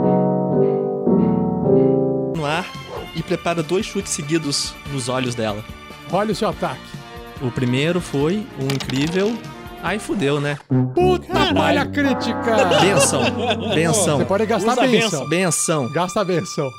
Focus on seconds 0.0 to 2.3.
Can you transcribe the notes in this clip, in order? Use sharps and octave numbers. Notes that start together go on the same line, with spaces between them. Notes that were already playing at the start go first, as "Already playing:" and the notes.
Already playing: C#3 F#3 B3 D#4
D3 G3 B3
E2 B2 F#3 A3
C#3 E3 G3 C4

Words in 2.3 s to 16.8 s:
no ar e prepara dois chutes seguidos nos olhos dela. Olha o seu ataque. O primeiro foi um incrível. Ai, fudeu, né? Puta malha crítica! Benção! Benção! Você pode gastar Usa benção. Benção! Gasta benção.